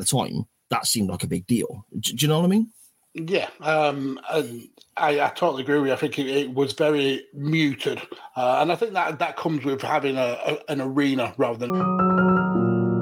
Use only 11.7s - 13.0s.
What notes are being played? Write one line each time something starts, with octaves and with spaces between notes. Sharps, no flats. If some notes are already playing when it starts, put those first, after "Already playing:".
Already playing: F#3 D6
F#3 D#6
F#3 E6
E6
F#3 F6
E6
F#3 F6
A#2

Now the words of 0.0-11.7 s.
the time that seemed like a big deal. Do, do you know what I mean? Yeah, um, and I, I totally agree with you. I think it, it was very muted, uh, and I think that that comes with having a, a an arena rather than